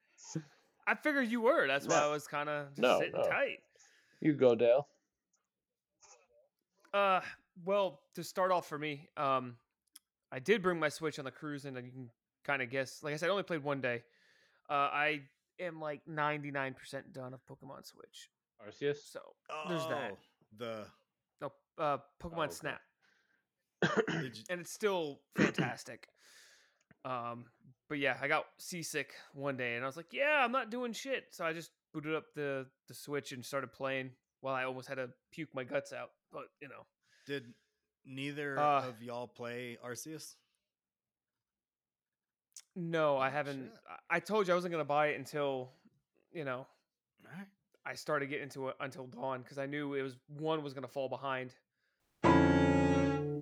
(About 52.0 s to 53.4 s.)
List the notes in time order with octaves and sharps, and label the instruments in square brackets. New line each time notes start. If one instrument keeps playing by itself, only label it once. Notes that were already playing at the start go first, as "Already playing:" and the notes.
[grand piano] F2 [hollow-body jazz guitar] D3 E4 B5 [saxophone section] C#4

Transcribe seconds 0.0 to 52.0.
I figured you were. That's why No. I was kind of just No, sitting no. tight. you go, Dale. Uh, well, to start off for me, um, I did bring my Switch on the cruise, and you can kind of guess. Like I said, I only played one day. Uh, I am like ninety nine percent done of Pokemon Switch. Arceus. So There's that. Oh, The no, uh, Pokemon okay. Snap, you, and it's still fantastic. Um, but yeah, I got seasick one day, and I was like, "Yeah, I'm not doing shit." So I just booted up the the Switch and started playing. While I almost had to puke my guts out, but you know, did neither Uh, of y'all play Arceus? no, I Oh, haven't. shit. I- I told you I wasn't gonna buy it until you know All right. I started getting into it until dawn because I knew it was one was gonna fall behind.